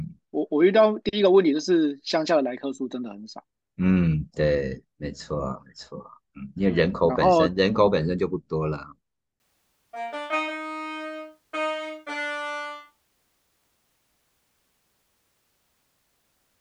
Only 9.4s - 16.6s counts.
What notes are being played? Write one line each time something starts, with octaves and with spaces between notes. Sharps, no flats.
A#3
D4
D#4
D#4
D#4
D4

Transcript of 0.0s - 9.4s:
我我遇到第一个问题就是乡下的来客数真的很少。嗯，对，没错，没错。嗯，因为人口本身人口本身就不多了。